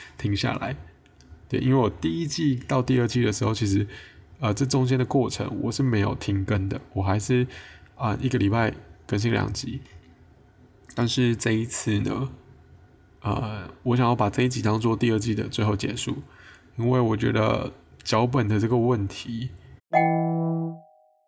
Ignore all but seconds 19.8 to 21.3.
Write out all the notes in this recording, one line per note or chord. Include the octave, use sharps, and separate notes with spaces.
E3 D#5 F#5 G5